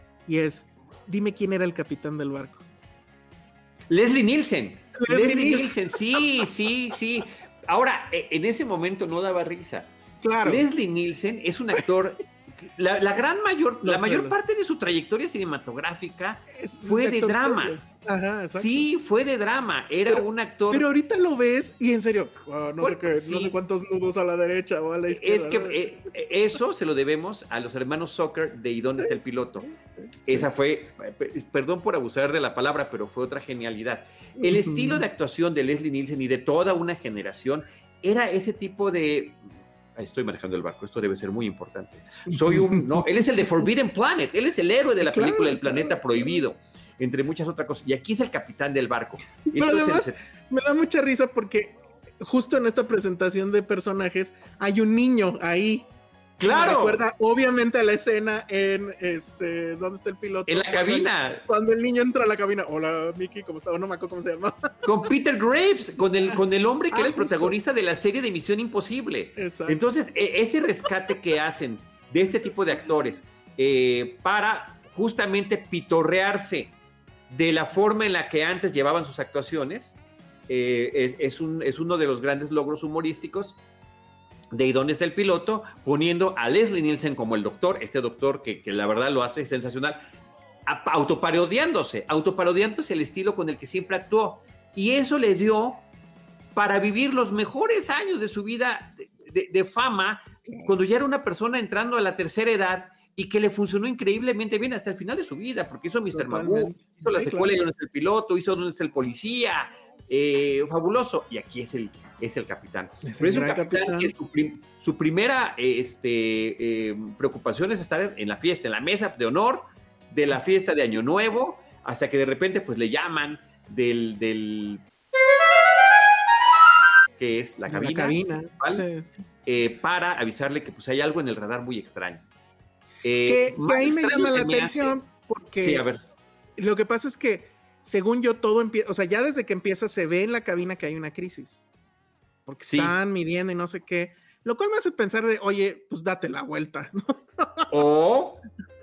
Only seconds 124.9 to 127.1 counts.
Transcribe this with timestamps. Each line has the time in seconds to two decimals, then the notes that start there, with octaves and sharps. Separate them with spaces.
125.13 C5
125.26 C#5
125.39 E5
125.51 F5
125.64 F#5
125.77 G5
125.89 G#5
126.01 G#5
126.27 A#5
126.40 B5
126.53 E6
126.65 F6
126.82 G6